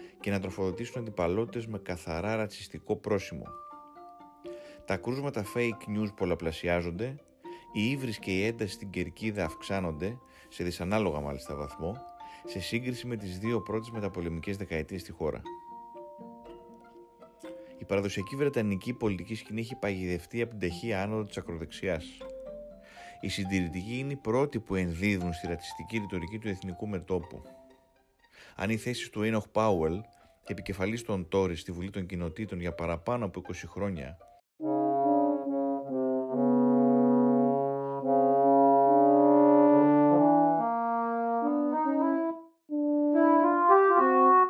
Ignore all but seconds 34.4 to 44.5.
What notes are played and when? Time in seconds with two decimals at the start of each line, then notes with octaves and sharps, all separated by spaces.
34.62 C#3 D#4
35.05 D4
35.46 C#3 C#4
35.82 C#3
35.89 C3 C4
36.32 C#3 B3
38.02 C#3 C4
38.45 C#4
38.88 D4
39.73 D3
40.10 F3
40.15 E3
40.58 A#3
41.43 B3 D4
41.72 D#4
41.85 C#4
42.00 E4
42.71 D4
43.14 E4
43.43 F4
43.70 G4
43.90 F4
43.98 C4 F#4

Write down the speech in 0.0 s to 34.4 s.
και να τροφοδοτήσουν αντιπαλότητες με καθαρά ρατσιστικό πρόσημο. Τα κρούσματα fake news πολλαπλασιάζονται, η ύβρις και η ένταση στην κερκίδα αυξάνονται, σε δυσανάλογα μάλιστα βαθμό, σε σύγκριση με τις δύο πρώτες μεταπολεμικές δεκαετίες στη χώρα. Η παραδοσιακή βρετανική πολιτική σκηνή έχει παγιδευτεί από την ταχεία άνοδο της ακροδεξιάς. Οι συντηρητικοί είναι οι πρώτοι που ενδίδουν στη ρατσιστική ρητορική του εθνικού μετόπου. Αν οι θέσεις του Enoch Πάουελ, επικεφαλής των Τόρι στη Βουλή των Κοινοτήτων για παραπάνω από 20 χρόνια,